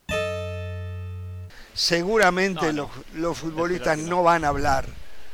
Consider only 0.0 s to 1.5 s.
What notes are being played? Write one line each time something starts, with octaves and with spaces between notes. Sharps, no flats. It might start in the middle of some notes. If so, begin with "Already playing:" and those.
F#2 A4 D#5 A5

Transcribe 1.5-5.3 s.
Seguramente No, no. Los, los futbolistas no van a hablar.